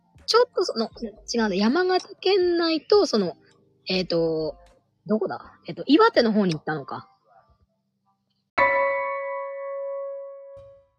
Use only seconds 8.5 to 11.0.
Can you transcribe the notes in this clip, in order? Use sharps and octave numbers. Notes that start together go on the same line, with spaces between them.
C#5 B5 C#6 A6 B6 C#7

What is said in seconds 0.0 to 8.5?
ちょっとその、違うんだ、山形県内と、その、えっ、と、どこだ？えっ、と、岩手の方に行ったのか。